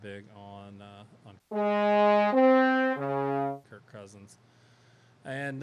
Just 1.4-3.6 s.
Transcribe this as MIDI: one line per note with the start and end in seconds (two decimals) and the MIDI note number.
1.53 2.28 56
2.33 2.91 60
2.97 3.52 49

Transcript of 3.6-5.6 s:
Kirk Cousins, and